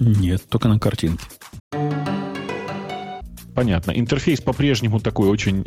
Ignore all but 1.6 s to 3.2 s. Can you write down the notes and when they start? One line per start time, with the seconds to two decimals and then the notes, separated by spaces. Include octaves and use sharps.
1.72 D3
1.91 C#4
2.06 G3
2.35 C#5
2.49 B4
2.68 G3
2.89 F#5